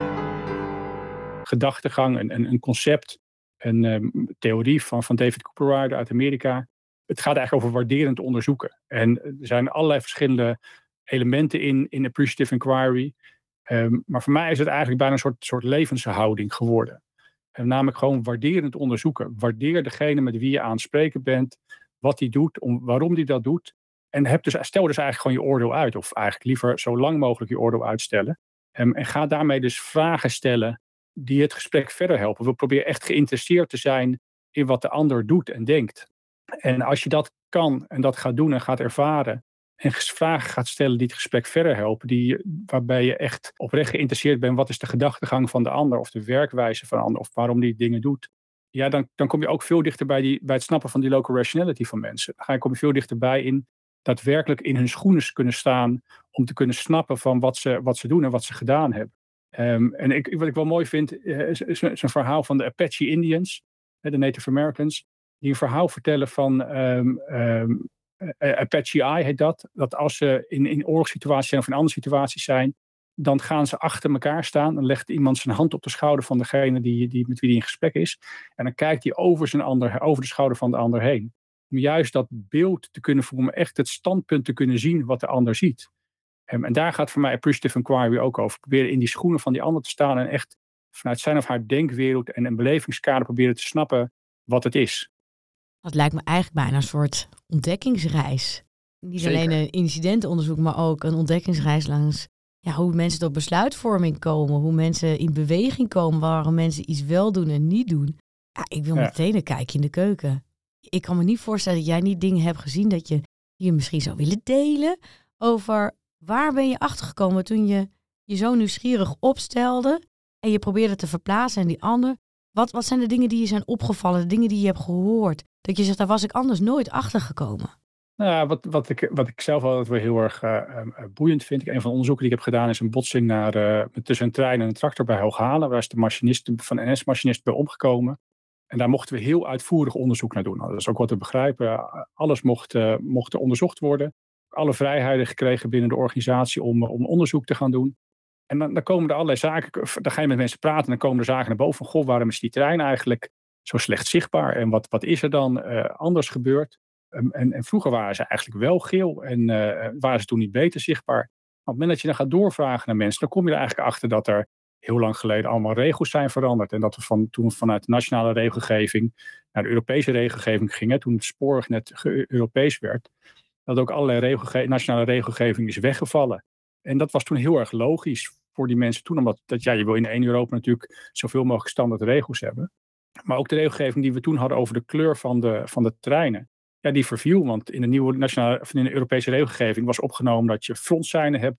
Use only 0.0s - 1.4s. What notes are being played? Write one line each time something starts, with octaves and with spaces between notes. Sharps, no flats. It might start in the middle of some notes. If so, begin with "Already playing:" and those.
Already playing: G#1 G2 D3 B4
G#1 G#4
G2 D3 G4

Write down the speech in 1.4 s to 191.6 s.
gedachtegang, een, een concept, een um, theorie van, van David Cooperrider uit Amerika. Het gaat eigenlijk over waarderend onderzoeken. En er zijn allerlei verschillende elementen in, in appreciative inquiry. Um, maar voor mij is het eigenlijk bijna een soort, soort levenshouding geworden. En namelijk gewoon waarderend onderzoeken. Waardeer degene met wie je aan het spreken bent, wat hij doet, om, waarom hij dat doet. En heb dus, stel dus eigenlijk gewoon je oordeel uit. Of eigenlijk liever zo lang mogelijk je oordeel uitstellen. Um, en ga daarmee dus vragen stellen die het gesprek verder helpen. We proberen echt geïnteresseerd te zijn in wat de ander doet en denkt. En als je dat kan en dat gaat doen en gaat ervaren. En vragen gaat stellen die het gesprek verder helpen. Die, waarbij je echt oprecht geïnteresseerd bent. Wat is de gedachtegang van de ander? Of de werkwijze van de ander? Of waarom die dingen doet? Ja, dan, dan kom je ook veel dichter bij, die, bij het snappen van die local rationality van mensen. Dan kom je veel dichterbij in daadwerkelijk in hun schoenen kunnen staan. Om te kunnen snappen van wat ze, wat ze doen en wat ze gedaan hebben. Um, en ik, wat ik wel mooi vind, eh, is, een verhaal van de Apache Indians, de Native Americans die een verhaal vertellen van um, Apache Eye heet dat. Dat als ze in, in oorlogssituaties zijn of in andere situaties zijn, dan gaan ze achter elkaar staan. Dan legt iemand zijn hand op de schouder van degene die, die, met wie hij in gesprek is. En dan kijkt hij over, zijn ander, over de schouder van de ander heen. Om juist dat beeld te kunnen vormen, echt het standpunt te kunnen zien wat de ander ziet. En, en daar gaat voor mij appreciative inquiry ook over. Proberen in die schoenen van die ander te staan en echt vanuit zijn of haar denkwereld en een belevingskader proberen te snappen wat het is. Dat lijkt me eigenlijk bijna een soort ontdekkingsreis. Niet alleen een incidentenonderzoek, maar ook een ontdekkingsreis langs ja, hoe mensen tot besluitvorming komen, hoe mensen in beweging komen, waarom mensen iets wel doen en niet doen. Ja, ik wil meteen een kijkje in de keuken. Ik kan me niet voorstellen dat jij niet dingen hebt gezien dat je hier misschien zou willen delen over waar ben je achtergekomen toen je je zo nieuwsgierig opstelde en je probeerde te verplaatsen en die ander. Wat, wat zijn de dingen die je zijn opgevallen, de dingen die je hebt gehoord? Dat je zegt, daar was ik anders nooit achter gekomen. Nou, wat, wat, ik, wat ik zelf altijd wel heel erg uh, boeiend vind. Een van de onderzoeken die ik heb gedaan is een botsing naar, tussen een trein en een tractor bij Hooghalen. Waar is de machinist van NS-machinist bij omgekomen. En daar mochten we heel uitvoerig onderzoek naar doen. Nou, dat is ook wat te begrijpen. Alles mocht, mocht onderzocht worden. Alle vrijheden gekregen binnen de organisatie om, om onderzoek te gaan doen. En dan, dan komen er allerlei zaken, dan ga je met mensen praten en dan komen er zaken naar boven goh, waarom is die trein eigenlijk zo slecht zichtbaar? En wat, wat is er dan anders gebeurd? En, en, vroeger waren ze eigenlijk wel geel en uh, waren ze toen niet beter zichtbaar. Maar op het moment dat je dan gaat doorvragen naar mensen, dan kom je er eigenlijk achter dat er heel lang geleden allemaal regels zijn veranderd. En dat we van, toen vanuit de nationale regelgeving naar de Europese regelgeving gingen, toen het spoor net Europees werd, dat ook allerlei nationale regelgeving is weggevallen. En dat was toen heel erg logisch voor die mensen toen, omdat dat, ja, je wil in één Europa natuurlijk zoveel mogelijk standaard regels hebben. Maar ook de regelgeving die we toen hadden over de kleur van de, van de treinen ja, die verviel. Want in de nieuwe nationale, in de Europese regelgeving was opgenomen dat je frontseinen hebt